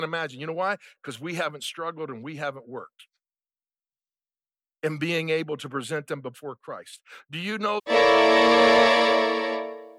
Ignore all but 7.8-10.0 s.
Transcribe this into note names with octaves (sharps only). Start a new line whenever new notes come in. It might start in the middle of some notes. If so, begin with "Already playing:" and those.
A#3 E4 A4 C#5 D5 A#5